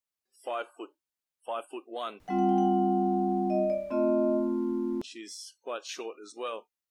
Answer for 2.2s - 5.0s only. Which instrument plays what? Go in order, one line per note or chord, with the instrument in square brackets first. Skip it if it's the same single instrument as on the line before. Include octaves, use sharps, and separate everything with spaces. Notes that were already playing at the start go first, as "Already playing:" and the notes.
[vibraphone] G3 C4 F4 F#5
F#5
G5
F#5
D#5
D5
A3 C4 F4 D#5